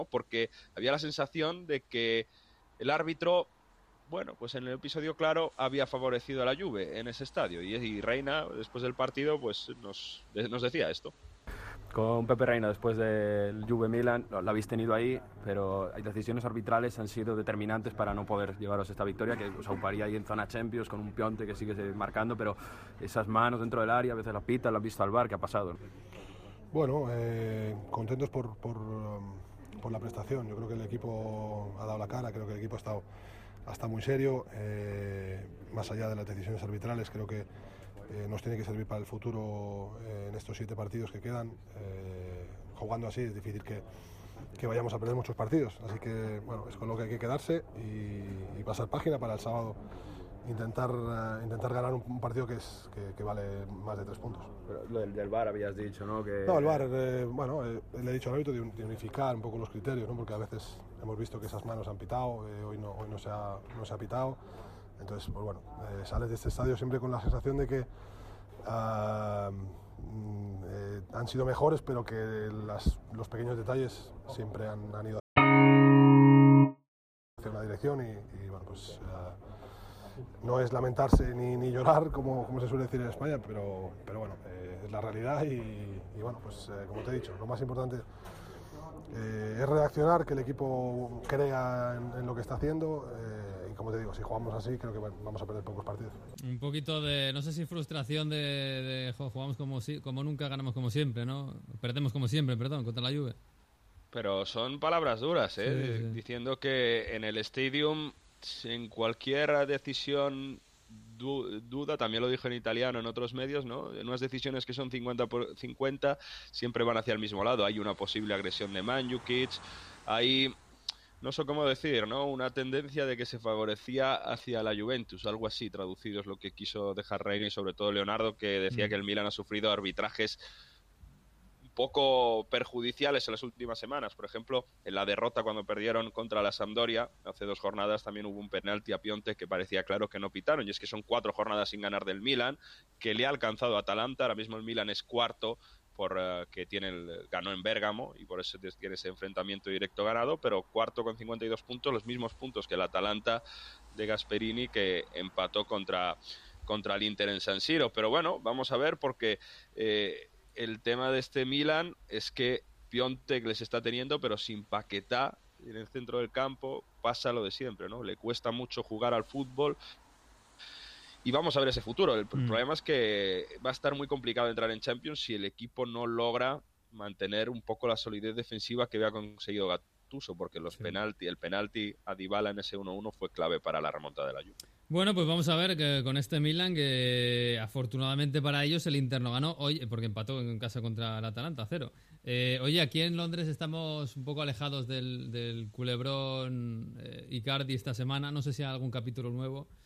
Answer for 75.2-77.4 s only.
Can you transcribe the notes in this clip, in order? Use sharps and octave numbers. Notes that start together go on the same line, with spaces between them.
C#3 D#4 F#5 D#6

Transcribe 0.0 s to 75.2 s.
porque había la sensación de que el árbitro bueno, pues en el episodio claro había favorecido a la Juve en ese estadio y, Reina después del partido pues nos, nos decía esto. Con Pepe Reina después del Juve Milan lo, habéis tenido ahí, pero hay decisiones arbitrales han sido determinantes para no poder llevaros esta victoria que os auparía ahí en zona Champions con un Pionte que sigue marcando, pero esas manos dentro del área, a veces la pita, la has visto al bar, ¿qué ha pasado? Bueno, eh, contentos por, por, por la prestación. Yo creo que el equipo ha dado la cara, creo que el equipo ha estado hasta muy serio, eh, más allá de las decisiones arbitrales, creo que eh, nos tiene que servir para el futuro eh, en estos siete partidos que quedan. jugando así es difícil que, que, vayamos a perder muchos partidos, así que bueno, es con lo que hay que quedarse y, y pasar página para el sábado intentar, eh, intentar ganar un, partido que, es, que, vale más de tres puntos. Pero lo del, del VAR habías dicho, ¿no? Que... No, el VAR, eh, bueno, eh, le he dicho al árbitro de, unificar un poco los criterios, ¿no? porque a veces hemos visto que esas manos han pitado, hoy, no, hoy no, se ha, no se ha pitado. Entonces, pues bueno, sales de este estadio siempre con la sensación de que ah, mm, han sido mejores, pero que las, los pequeños detalles siempre han, han, ido